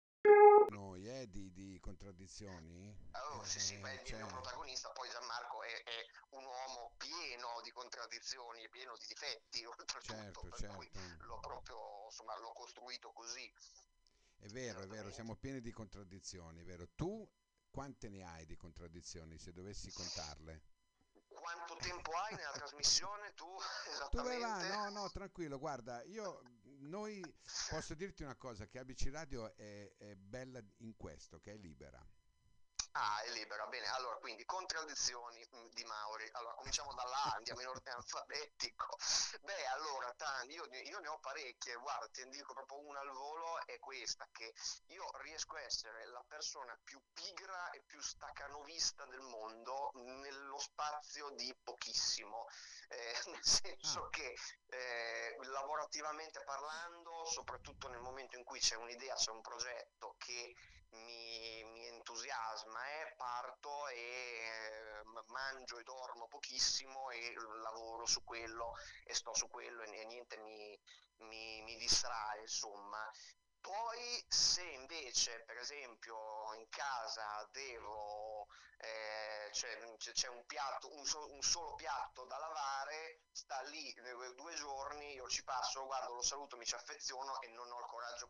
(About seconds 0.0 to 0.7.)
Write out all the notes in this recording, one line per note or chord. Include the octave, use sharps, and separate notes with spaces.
G#4